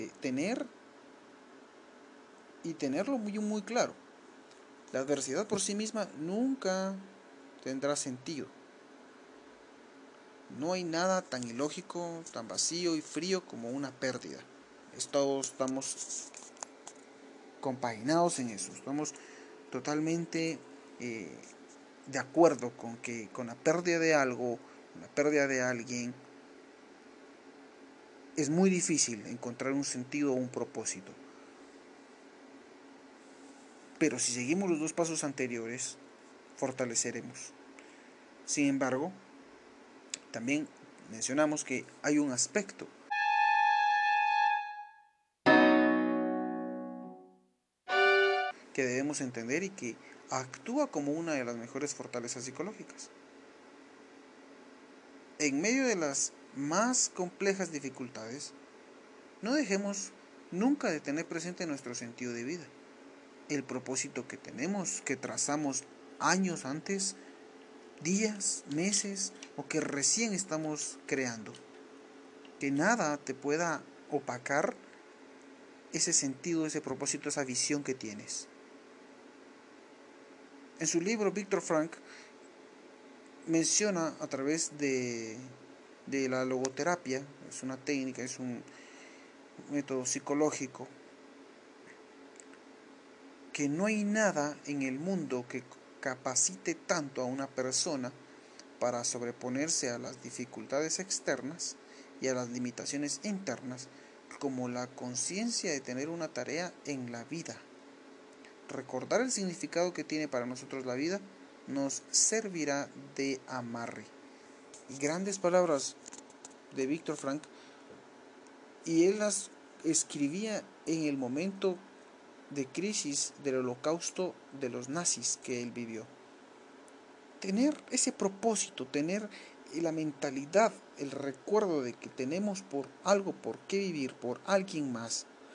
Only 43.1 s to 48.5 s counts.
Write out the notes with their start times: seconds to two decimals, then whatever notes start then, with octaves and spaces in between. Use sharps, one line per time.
43.11 G#5 A5
45.46 F#3 B3 C#4 D#4
47.89 G4 D5 F5 F#5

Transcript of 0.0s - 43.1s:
tener y tenerlo muy, muy claro. La adversidad por sí misma nunca tendrá sentido. No hay nada tan ilógico, tan vacío y frío como una pérdida. Todos estamos compaginados en eso. Estamos totalmente eh, de acuerdo con que con la pérdida de algo, la pérdida de alguien, es muy difícil encontrar un sentido o un propósito. Pero si seguimos los dos pasos anteriores, fortaleceremos. Sin embargo, también mencionamos que hay un aspecto